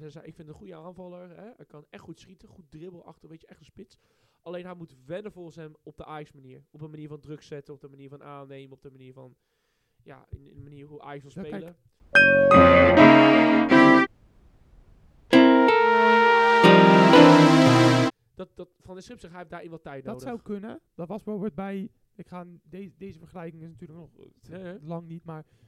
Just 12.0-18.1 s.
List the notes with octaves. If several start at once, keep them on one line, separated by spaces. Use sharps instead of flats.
F#1 C#5 G6 D#7
F2 D#6
C#3 A#3 D#4 E5 B5
D3 D#3 G3 C4 E4 G4
C4 E4 A#4
A3 A4
G4
D#3 F3 G3 C4 D#4 E4
E3 D4 B4
B2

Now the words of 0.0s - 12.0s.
Hij zei, ik vind een goede aanvaller. Hè? Hij kan echt goed schieten, goed dribbel achter, weet je, echt een spits. Alleen hij moet wennen volgens hem op de Ajax manier. Op een manier van druk zetten, op de manier van aannemen, op de manier van, ja, in, in de manier hoe Ajax wil spelen.